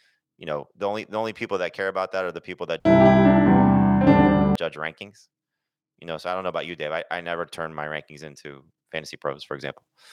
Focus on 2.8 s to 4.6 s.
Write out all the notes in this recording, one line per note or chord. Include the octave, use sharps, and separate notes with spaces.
C2 C3 G3 E4
G4
E4
D4
E2 C3 E3 G3
C4
D2 D3 G3 D4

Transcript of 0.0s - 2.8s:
you know, the only the only people that care about that are the people that